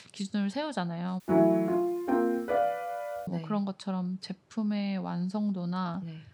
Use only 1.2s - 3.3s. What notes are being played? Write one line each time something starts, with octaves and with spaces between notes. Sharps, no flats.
E3 F#3 A3 E4
F4
A#3 C4 F4 G5
B4 D5 F5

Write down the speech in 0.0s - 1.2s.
기준을 세우잖아요.